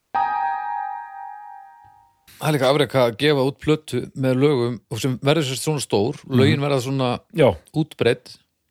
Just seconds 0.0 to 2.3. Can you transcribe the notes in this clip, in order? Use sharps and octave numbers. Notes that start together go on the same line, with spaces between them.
G5 G#5 A#5 D#6